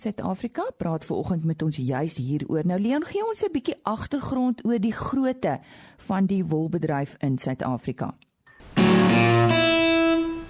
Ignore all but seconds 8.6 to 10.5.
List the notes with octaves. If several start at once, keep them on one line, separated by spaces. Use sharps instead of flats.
A2 F#3
A#2
E4